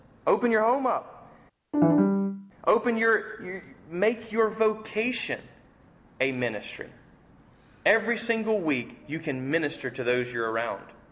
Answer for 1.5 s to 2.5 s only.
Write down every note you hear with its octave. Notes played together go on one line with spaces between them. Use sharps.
D4
E3
D4
G3